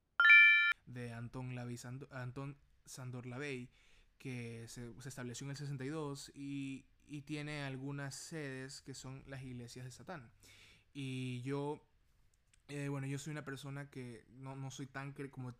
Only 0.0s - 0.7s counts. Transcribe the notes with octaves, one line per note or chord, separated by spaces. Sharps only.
F6 A6 D7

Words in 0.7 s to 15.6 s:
de Anton, Lavey, Anton Sandor Lavey que se, estableció en el 62 y, y, tiene algunas sedes que son las iglesias de Satán. Y yo, eh, bueno, yo soy una persona que no, no soy tan, como,